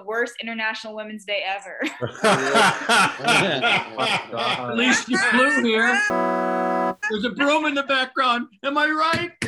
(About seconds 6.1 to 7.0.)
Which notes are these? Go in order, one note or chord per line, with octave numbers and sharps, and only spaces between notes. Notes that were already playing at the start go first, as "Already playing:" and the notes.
Already playing: F#3 B3 E4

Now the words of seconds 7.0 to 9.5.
There's a broom in the background. Am I right?